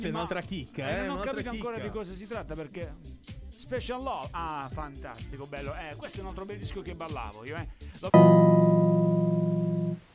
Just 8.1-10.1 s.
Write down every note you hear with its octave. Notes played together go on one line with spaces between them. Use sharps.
A#2 E3 F#3 F4 D#5 B5